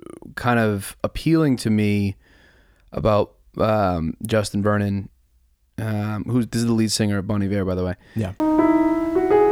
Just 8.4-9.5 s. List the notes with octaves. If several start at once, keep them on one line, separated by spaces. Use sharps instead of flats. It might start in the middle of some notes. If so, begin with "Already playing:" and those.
Already playing: D#4
E4
F#4
G#4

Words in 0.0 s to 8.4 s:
kind of appealing to me about um, Justin Vernon, um, who's this is the lead singer of Bon Iver, by the way, Yeah.